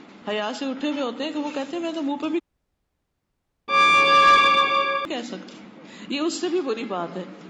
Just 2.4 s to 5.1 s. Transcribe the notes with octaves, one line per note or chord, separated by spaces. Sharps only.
C#5 D6